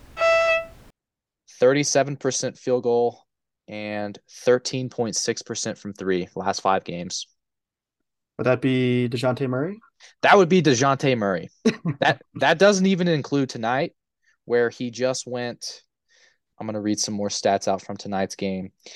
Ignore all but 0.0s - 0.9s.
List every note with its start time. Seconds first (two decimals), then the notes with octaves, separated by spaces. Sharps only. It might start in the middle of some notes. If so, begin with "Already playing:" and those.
0.19 E5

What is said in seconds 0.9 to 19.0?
37% field goal, and 13.6% from three last five games. Would that be Dejounte Murray? That would be Dejounte Murray. that that doesn't even include tonight, where he just went. I'm gonna read some more stats out from tonight's game.